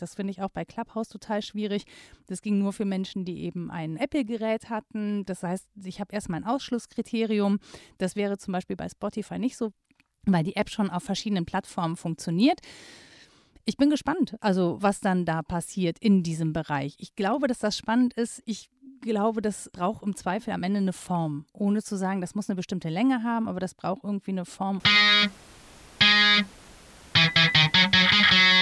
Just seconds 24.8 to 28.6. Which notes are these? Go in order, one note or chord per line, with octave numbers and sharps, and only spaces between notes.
G#3
G#3
E3
E3
D#3
F#3
F#3
G#3
F#3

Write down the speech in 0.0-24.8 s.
Das finde ich auch bei Clubhouse total schwierig. Das ging nur für Menschen, die eben ein Apple-Gerät hatten. Das heißt, ich habe erstmal ein Ausschlusskriterium. Das wäre zum Beispiel bei Spotify nicht so, weil die App schon auf verschiedenen Plattformen funktioniert. Ich bin gespannt, also was dann da passiert in diesem Bereich. Ich glaube, dass das spannend ist. Ich glaube, das braucht im Zweifel am Ende eine Form. Ohne zu sagen, das muss eine bestimmte Länge haben, aber das braucht irgendwie eine Form,